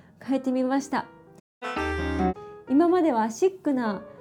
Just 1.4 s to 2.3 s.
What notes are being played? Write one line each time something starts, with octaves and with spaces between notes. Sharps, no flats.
F3 A3 B3
D#2 D#4 G4 A4 D6
F3 C#4 D#4
F#3 F#5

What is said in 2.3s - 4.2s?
今まではシックな